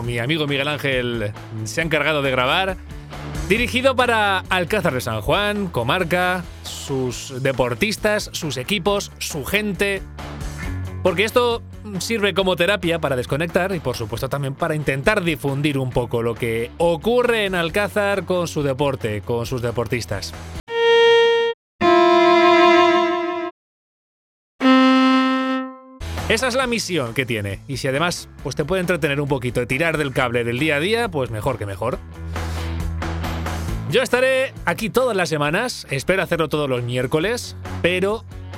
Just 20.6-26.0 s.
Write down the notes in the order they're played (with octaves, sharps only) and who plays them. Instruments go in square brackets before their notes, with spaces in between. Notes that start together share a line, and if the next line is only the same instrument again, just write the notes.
[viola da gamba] A#4
[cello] E4 F4
[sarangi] C4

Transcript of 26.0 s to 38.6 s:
Esa es la misión que tiene y si además pues te puede entretener un poquito y tirar del cable del día a día, pues mejor que mejor. Yo estaré aquí todas las semanas, espero hacerlo todos los miércoles, pero